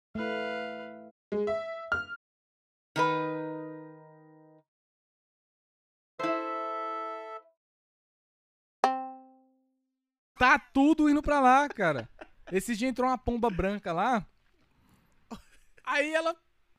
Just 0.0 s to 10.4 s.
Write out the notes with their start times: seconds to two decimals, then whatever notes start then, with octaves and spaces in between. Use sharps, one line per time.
0.15 A3 E4 B4 F5
1.32 G#3
1.47 E5
1.92 F6
2.96 D#3 D#4 B4
6.19 E4 A4 C5 E5
8.84 C4